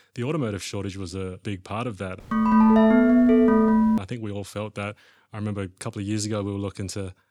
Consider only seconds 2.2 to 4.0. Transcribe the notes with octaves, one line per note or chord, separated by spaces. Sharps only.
A3 C#6
B5
A3
A5
A4
E5
B3
B3
A4
A3
A3